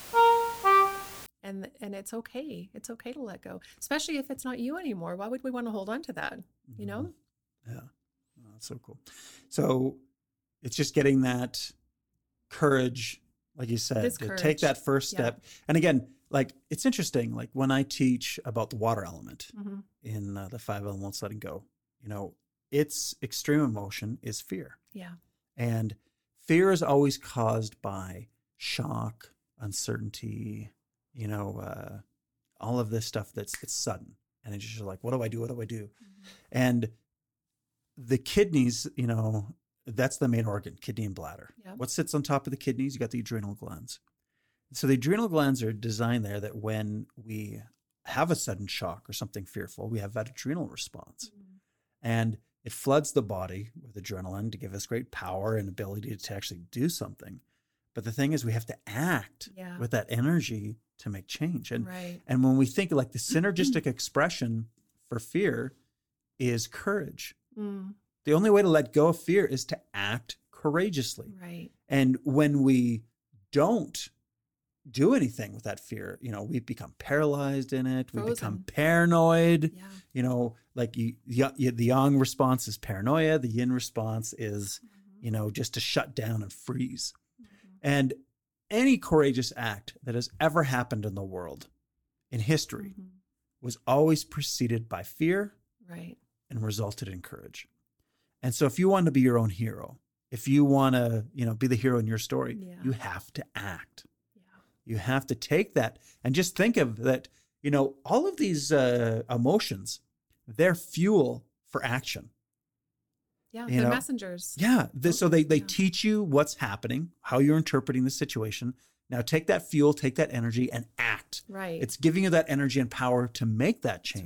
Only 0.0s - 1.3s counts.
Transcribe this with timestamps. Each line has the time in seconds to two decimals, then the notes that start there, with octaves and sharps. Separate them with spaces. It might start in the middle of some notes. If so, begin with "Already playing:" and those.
0.15 A#4
0.65 G4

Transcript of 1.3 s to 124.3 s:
And, and it's okay. It's okay to let go, especially if it's not you anymore. Why would we want to hold on to that? You know? Yeah. Oh, that's so cool. So it's just getting that courage, like you said, to courage. take that first Yeah. step. And again, like it's interesting, like when I teach about the water element Mhm. in uh, the five elements letting go, you know, its extreme emotion is fear. Yeah. And fear is always caused by shock, uncertainty, you know, uh, all of this stuff that's it's sudden. And it's just like, what do I do? What do I do? And the kidneys, you know, that's the main organ, kidney and bladder. Yeah. What sits on top of the kidneys? You got the adrenal glands. So the adrenal glands are designed there that when we have a sudden shock or something fearful, we have that adrenal response. And it floods the body with adrenaline to give us great power and ability to actually do something. But the thing is, we have to act Yeah. with that energy to make change. And Right. and when we think like the synergistic expression for fear is courage. Mm, The only way to let go of fear is to act courageously. right. And when we don't do anything with that fear, you know, we become paralyzed in it. We become paranoid. Yeah. You know, like you, the, the yang response is paranoia. The yin response is, you know, just to shut down and freeze. And any courageous act that has ever happened in the world in history Mhm. was always preceded by fear Right. and resulted in courage. And so if you want to be your own hero, if you want to, you know, be the hero in your story, Yeah. you have to act. Yeah. You have to take that and just think of that, you know, all of these uh, emotions, they're fuel for action. Yeah. You They're know? messengers. Yeah. so they, they Yeah. teach you what's happening, how you're interpreting the situation. Now take that fuel, take that energy and act. Right. It's giving you that energy and power to make that change.